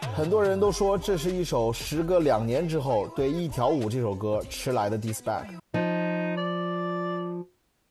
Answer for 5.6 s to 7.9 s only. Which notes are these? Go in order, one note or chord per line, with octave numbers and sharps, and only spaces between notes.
F3 D#4
D5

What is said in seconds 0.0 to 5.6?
很多人都说这是一首时隔两年之后对《一条舞》这首歌迟来的 diss back。